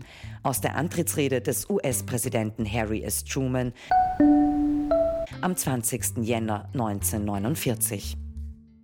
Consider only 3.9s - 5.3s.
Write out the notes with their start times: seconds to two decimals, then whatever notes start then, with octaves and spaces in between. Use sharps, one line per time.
3.91 F#5
4.20 D4
4.91 E5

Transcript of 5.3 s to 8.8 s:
am 20. Jänner 1949.